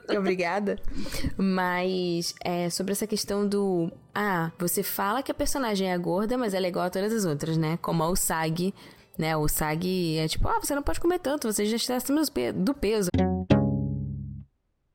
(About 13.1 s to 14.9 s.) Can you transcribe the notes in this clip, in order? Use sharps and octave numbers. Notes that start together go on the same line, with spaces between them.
F2 F#3
C#2 G2 C#3 G#3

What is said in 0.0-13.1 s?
Obrigada. Mas é sobre essa questão do. Ah, você fala que a personagem é gorda, mas ela é igual a todas as outras, né? Como a Usagi. Né, o Sag é tipo, ah, você não pode comer tanto, você já está acima do peso.